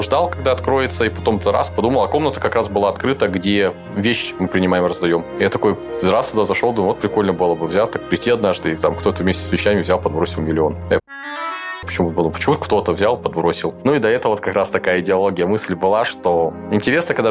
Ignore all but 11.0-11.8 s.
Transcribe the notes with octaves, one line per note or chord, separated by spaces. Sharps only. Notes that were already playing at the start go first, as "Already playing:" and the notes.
C#4
D4
E4
F#4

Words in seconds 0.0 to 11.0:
ждал, когда откроется, и потом раз подумал, а комната как раз была открыта, где вещи мы принимаем и раздаем. И я такой раз туда зашел, думаю, вот прикольно было бы взять, так прийти однажды, и там кто-то вместе с вещами взял, подбросил миллион. Я